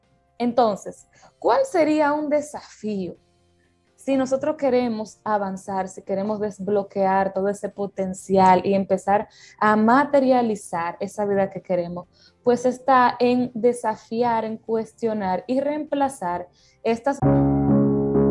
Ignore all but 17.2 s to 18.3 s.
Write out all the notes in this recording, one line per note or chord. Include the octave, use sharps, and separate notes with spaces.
C#2 C#3 G#3 C#4
C#2 C#3 G#3 C#4
C#3 G#3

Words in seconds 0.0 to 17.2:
Entonces, ¿cuál sería un desafío? Si nosotros queremos avanzar, si queremos desbloquear todo ese potencial y empezar a materializar esa vida que queremos, pues está en desafiar, en cuestionar y reemplazar estas